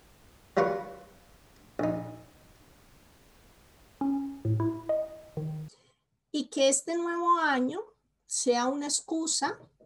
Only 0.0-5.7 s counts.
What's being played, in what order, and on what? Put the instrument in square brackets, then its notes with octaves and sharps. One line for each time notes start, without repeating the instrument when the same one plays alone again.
[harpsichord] F#3 G3 F4 A#4 B4 C#6
A#1 D#4
[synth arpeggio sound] C#4
A2
E4
D#5
D#3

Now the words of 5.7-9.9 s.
y que este nuevo año sea una excusa